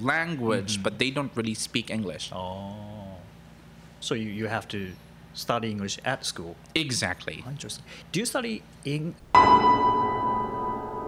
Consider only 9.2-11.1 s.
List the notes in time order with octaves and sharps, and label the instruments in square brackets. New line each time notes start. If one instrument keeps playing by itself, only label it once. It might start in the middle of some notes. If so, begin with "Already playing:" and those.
[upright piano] B5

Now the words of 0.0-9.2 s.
language, mm-hmm. but they don't really speak English. Oh. So you, you have to study English at school. Exactly. Interesting. Do you study in?